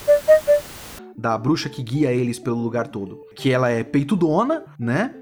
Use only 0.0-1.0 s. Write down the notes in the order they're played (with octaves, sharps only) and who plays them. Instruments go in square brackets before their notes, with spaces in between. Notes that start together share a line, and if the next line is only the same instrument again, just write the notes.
[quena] D5
D#5
D5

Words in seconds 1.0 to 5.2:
da bruxa que guia eles pelo lugar todo, que ela é peitudona, né?